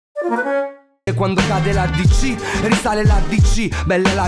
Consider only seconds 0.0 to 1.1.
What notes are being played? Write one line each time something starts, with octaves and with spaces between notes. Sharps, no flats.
D5
F4
A#3
B4
C#4